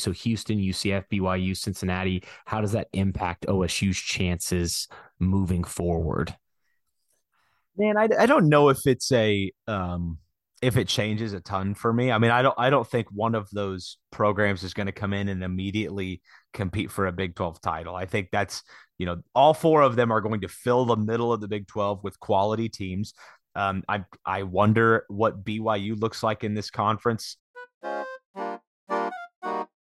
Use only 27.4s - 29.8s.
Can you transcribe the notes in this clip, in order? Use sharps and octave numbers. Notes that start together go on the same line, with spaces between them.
B4
G#3 C#4 F4 C5
G3 A#3 D4 F4
G3 A#3 D4 F4 D5
F#5
F5
G3 A#3 D#4 F#4 F#5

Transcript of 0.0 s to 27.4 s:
So Houston, UCF, BYU, Cincinnati. How does that impact OSU's chances moving forward? Man, I, I don't know if it's a um if it changes a ton for me. I mean, I don't I don't think one of those programs is going to come in and immediately compete for a Big 12 title. I think that's, you know, all four of them are going to fill the middle of the Big 12 with quality teams. Um, I I wonder what BYU looks like in this conference.